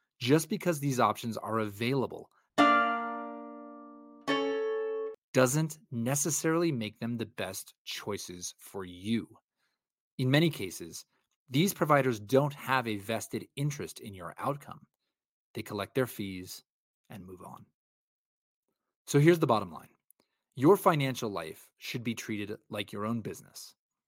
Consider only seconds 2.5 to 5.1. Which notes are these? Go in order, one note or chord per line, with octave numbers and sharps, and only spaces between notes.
A#3 D4 D5 F5
C#4 A4 C#5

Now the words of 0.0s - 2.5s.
just because these options are available